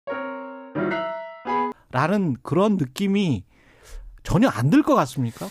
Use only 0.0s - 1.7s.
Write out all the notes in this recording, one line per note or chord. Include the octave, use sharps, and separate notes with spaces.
C4 A#4 C#5
D#3 F#3 G3 E4 F4
E5 A#5 F#6 B6 C7
B3 G#4 B5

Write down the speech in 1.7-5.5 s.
라는 그런 느낌이 전혀 안 들 것 같습니까?